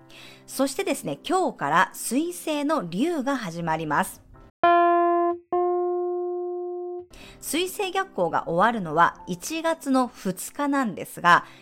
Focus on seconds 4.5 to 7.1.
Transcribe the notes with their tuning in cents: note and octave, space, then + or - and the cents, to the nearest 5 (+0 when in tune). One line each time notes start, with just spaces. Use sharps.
F4 -20
F4 +30